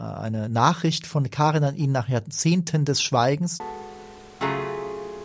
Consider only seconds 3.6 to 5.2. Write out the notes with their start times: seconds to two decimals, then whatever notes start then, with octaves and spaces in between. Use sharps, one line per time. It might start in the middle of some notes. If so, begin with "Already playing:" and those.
Already playing: G#3 B3 F#4 A4
4.41 C#3 F#3 A3 F4 G#4